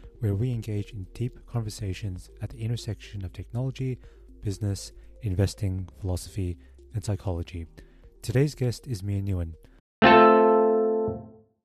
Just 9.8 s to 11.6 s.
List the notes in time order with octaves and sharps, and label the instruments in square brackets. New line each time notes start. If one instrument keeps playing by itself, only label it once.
[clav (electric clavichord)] A3 C4 F4 A4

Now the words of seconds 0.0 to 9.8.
where we engage in deep conversations at the intersection of technology, business, investing, philosophy, and psychology. Today's guest is Mia Nguyen.